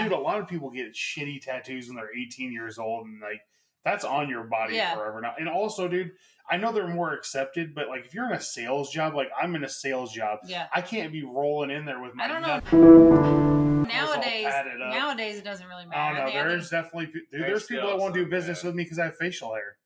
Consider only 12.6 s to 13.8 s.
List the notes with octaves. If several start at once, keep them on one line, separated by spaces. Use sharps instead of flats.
E3 E4
E3 E4
E3 E4
D3 D4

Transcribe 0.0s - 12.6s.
dude, a lot of people get shitty tattoos when they're eighteen years old, and like that's on your body Yeah. forever now. And also, dude, I know they're more accepted, but like if you're in a sales job, like I'm in a sales job. Yeah. I can't be rolling in there with my I don't know.